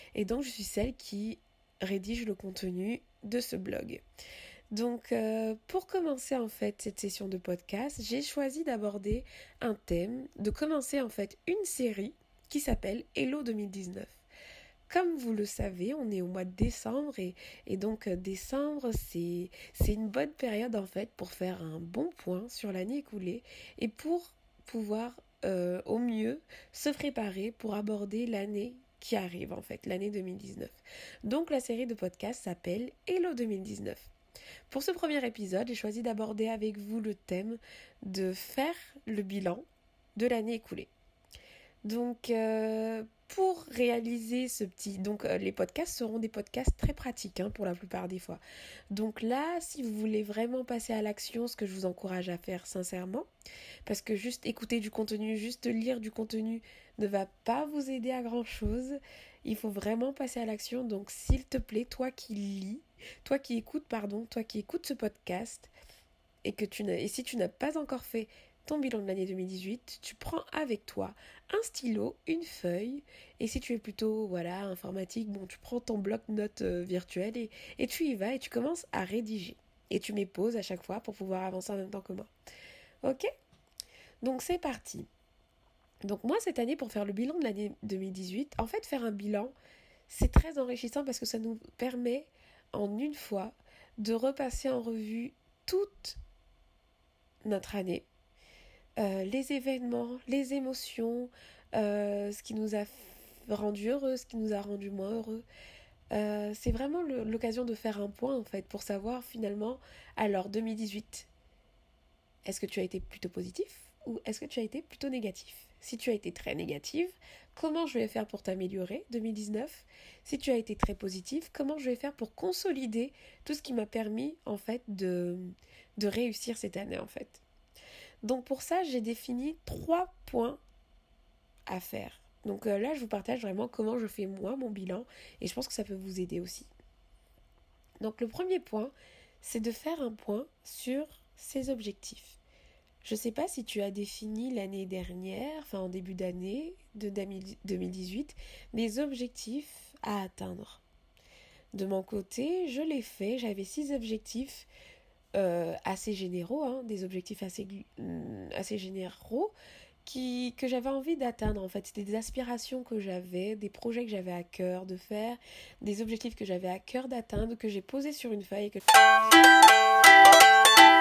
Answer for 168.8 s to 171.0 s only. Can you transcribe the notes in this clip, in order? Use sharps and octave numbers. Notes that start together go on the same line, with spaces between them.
A5
A3 G5
E4 G4
G5
A5
A3 G5
E4 G4
D5
E5
A3 G5
A5
E4 G4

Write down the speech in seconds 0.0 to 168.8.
et donc je suis celle qui rédige le contenu de ce blog. Donc euh, pour commencer en fait cette session de podcast, j'ai choisi d'aborder un thème, de commencer en fait une série qui s'appelle Hello 2019. Comme vous le savez, on est au mois de décembre et, donc euh, décembre, c'est une bonne période en fait pour faire un bon point sur l'année écoulée et pour pouvoir euh, au mieux se préparer pour aborder l'année qui arrive en fait, l'année 2019. Donc la série de podcasts s'appelle Hello 2019. Pour ce premier épisode, j'ai choisi d'aborder avec vous le thème de faire le bilan de l'année écoulée. Donc, euh, pour réaliser ce petit... Donc euh, les podcasts seront des podcasts très pratiques hein, pour la plupart des fois. Donc là, si vous voulez vraiment passer à l'action, ce que je vous encourage à faire sincèrement, parce que juste écouter du contenu, juste lire du contenu ne va pas vous aider à grand-chose. Il faut vraiment passer à l'action. Donc s'il te plaît, toi qui lis, toi qui écoutes, pardon, toi qui écoutes ce podcast, et que tu et si tu n'as pas encore fait ton bilan de l'année 2018, tu prends avec toi un stylo, une feuille, et si tu es plutôt voilà informatique, bon tu prends ton bloc-notes euh, virtuel et, et tu y vas et tu commences à rédiger. Et tu mets pause à chaque fois pour pouvoir avancer en même temps que moi. Ok? Donc c'est parti. Donc moi cette année pour faire le bilan de l'année 2018, en fait faire un bilan, c'est très enrichissant parce que ça nous permet en une fois de repasser en revue toute notre année euh, les événements, les émotions, euh, ce qui nous a rendu heureux, ce qui nous a rendu moins heureux. Euh, c'est vraiment l'occasion de faire un point en fait pour savoir finalement, alors 2018, est-ce que tu as été plutôt positif ou est-ce que tu as été plutôt négatif? Si tu as été très négative, comment je vais faire pour t'améliorer 2019 Si tu as été très positif, comment je vais faire pour consolider tout ce qui m'a permis en fait de, de réussir cette année en fait? Donc pour ça, j'ai défini trois points à faire. Donc euh, là, je vous partage vraiment comment je fais moi mon bilan et je pense que ça peut vous aider aussi. Donc le premier point, c'est de faire un point sur ses objectifs. Je ne sais pas si tu as défini l'année dernière, enfin en début d'année de 2018, des objectifs à atteindre. De mon côté, je l'ai fait, j'avais six objectifs euh, assez généraux, hein, des objectifs assez, mm, assez généraux qui, que j'avais envie d'atteindre en fait. C'était des aspirations que j'avais, des projets que j'avais à cœur de faire, des objectifs que j'avais à cœur d'atteindre, que j'ai posés sur une feuille et que